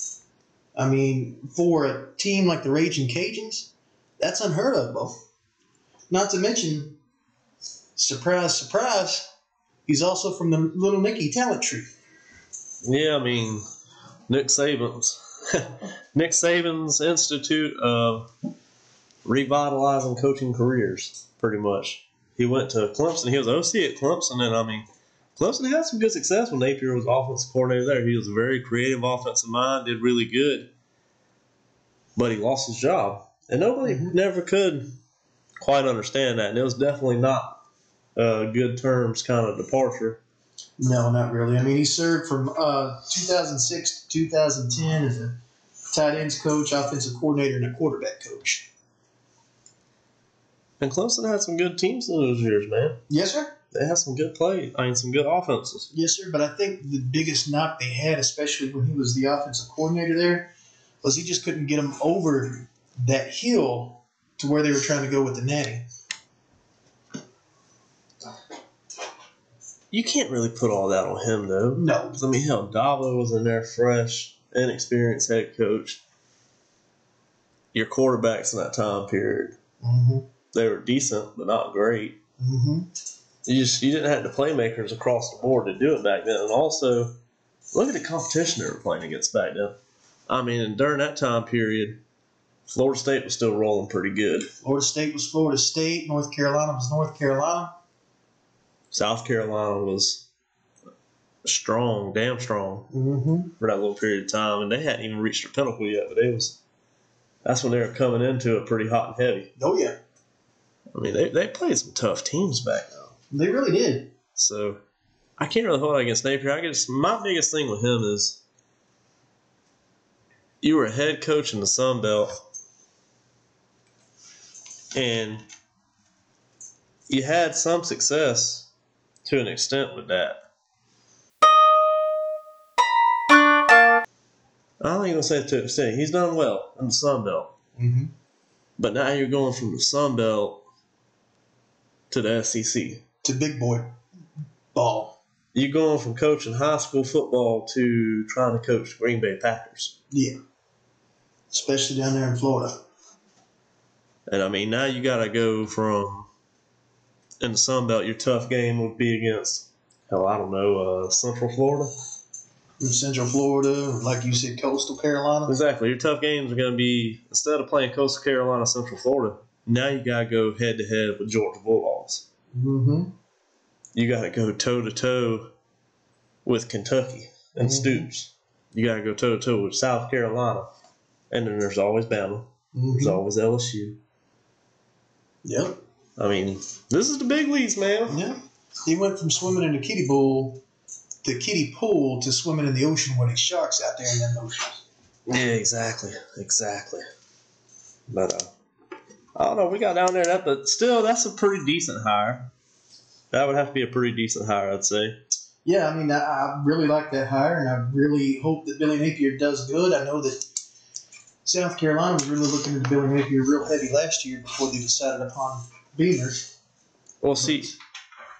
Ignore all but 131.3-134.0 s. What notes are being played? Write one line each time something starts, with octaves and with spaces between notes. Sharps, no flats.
D#5
A#5 B5
D4 C#6 F#6
A#3 A5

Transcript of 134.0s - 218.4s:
I don't even say to an extent. He's done well in the Sun Belt, Mm-hmm. but now you're going from the Sun Belt to the SEC. To big boy ball. You're going from coaching high school football to trying to coach Green Bay Packers. Yeah. Especially down there in Florida. And I mean, now you got to go from in the Sun Belt. Your tough game would be against, hell, I don't know, uh, Central Florida. Central Florida, like you said, coastal Carolina. Exactly. Your tough games are going to be instead of playing Coastal Carolina, Central Florida. Now you got to go head to head with Georgia Bulldogs. Mm-hmm. You got to go toe to toe with Kentucky and Mhm. Stoops. You got to go toe to toe with South Carolina, and then there's always Bama. There's mm-hmm. always LSU. Yep. I mean, this is the big leagues, man. Yeah. He went from swimming in the kiddie pool, the kiddie pool, to swimming in the ocean with these sharks out there in them oceans. Yeah, exactly, exactly. But uh, I don't know. We got down there that, but still, that's a pretty decent hire. That would have to be a pretty decent hire, I'd say. Yeah, I mean, I, I really like that hire, and I really hope that Billy Napier does good. I know that South Carolina was really looking at Billy Napier real heavy last year before they decided upon Beamer. Well, see,